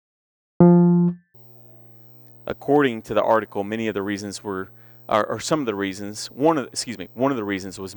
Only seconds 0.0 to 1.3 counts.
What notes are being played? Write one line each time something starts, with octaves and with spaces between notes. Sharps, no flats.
F3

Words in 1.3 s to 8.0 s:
According to the article, many of the reasons were, or, or some of the reasons, one of, excuse me, one of the reasons was